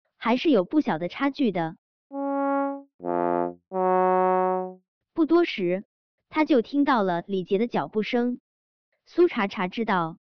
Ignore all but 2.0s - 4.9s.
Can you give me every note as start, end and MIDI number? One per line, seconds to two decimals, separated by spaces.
2.13 2.79 61
3.02 3.47 41
3.74 4.72 54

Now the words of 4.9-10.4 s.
不多时，他就听到了李杰的脚步声。苏茶茶知道，